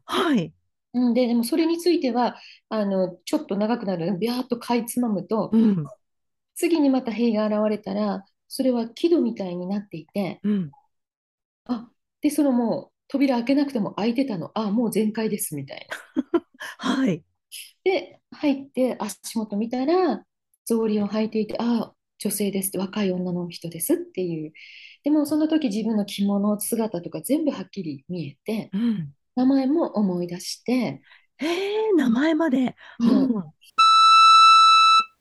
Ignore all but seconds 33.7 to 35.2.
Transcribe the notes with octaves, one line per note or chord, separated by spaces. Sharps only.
E6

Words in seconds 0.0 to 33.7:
はい。うんで、でもそれについては、あの、ちょっと長くなるので、ビャーっとかいつまむと、うん。次にまた兵が現れたら、それは木戸みたいになっていて、うん。あ、で、そのもう扉開けなくても開いてたの、あ、もう全開です、みたいな。はい。で、入って足元見たら、草履を履いていて、あ、女性ですって、若い女の人ですっていう。でもその時自分の着物、姿とか全部はっきり見えて、うん。名前も思い出して、へえ、名前まで。うんうん。